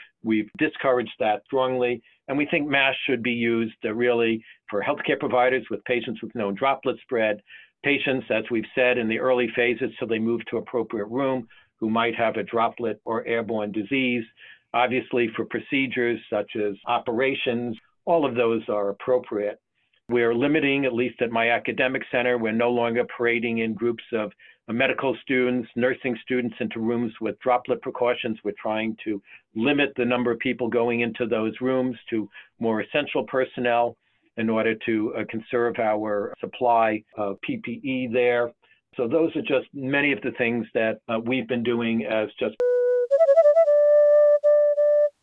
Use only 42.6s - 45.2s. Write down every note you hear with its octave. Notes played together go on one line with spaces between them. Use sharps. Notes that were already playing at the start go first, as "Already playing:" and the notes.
Already playing: B4
C#5
E5
C#5
E5
D5
E5
D5
D5
D5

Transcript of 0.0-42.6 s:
We've discouraged that strongly, and we think masks should be used uh, really for healthcare providers with patients with known droplet spread, patients, as we've said, in the early phases so they move to appropriate room who might have a droplet or airborne disease. Obviously, for procedures such as operations, all of those are appropriate. We're limiting, at least at my academic center, we're no longer parading in groups of medical students, nursing students into rooms with droplet precautions. We're trying to limit the number of people going into those rooms to more essential personnel in order to uh, conserve our supply of PPE there. So those are just many of the things that uh, we've been doing as just